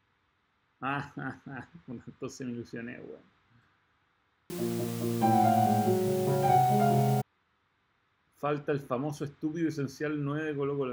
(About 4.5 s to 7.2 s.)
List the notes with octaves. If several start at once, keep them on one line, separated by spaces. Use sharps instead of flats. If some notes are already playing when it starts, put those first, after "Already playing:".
Already playing: F3
A#2
A#2
A#2
A2 G5
F#5
A2 F5
F#5
G#3
F#3
C#3
C#3
G5
C3 F#5
G#3
F5
C3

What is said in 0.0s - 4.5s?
Ah, ah, ah. entonces me ilusioné, weón.